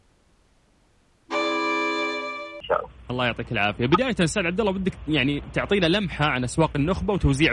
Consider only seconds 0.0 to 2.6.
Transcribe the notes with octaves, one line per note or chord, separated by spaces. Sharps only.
C4 E4 G#4 D5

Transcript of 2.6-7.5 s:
شاء الله. الله يعطيك العافية، بداية أستاذ عبد الله بدك يعني تعطينا لمحة عن أسواق النخبة وتوزيع